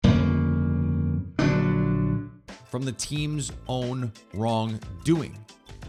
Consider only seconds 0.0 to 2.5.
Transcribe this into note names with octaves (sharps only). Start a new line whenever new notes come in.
G1 F2 C#3 A#3
A#1 D3 F#3 D4